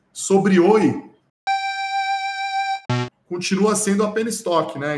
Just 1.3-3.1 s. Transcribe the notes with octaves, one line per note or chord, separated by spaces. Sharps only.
G5
B2